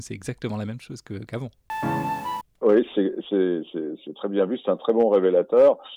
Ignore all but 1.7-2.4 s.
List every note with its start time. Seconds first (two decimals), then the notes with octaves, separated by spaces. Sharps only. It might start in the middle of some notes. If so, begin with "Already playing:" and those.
Already playing: A5
1.82 E2 C#3 E3 G#3 C#4
2.24 B5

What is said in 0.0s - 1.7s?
C'est exactement la même chose qu'avant.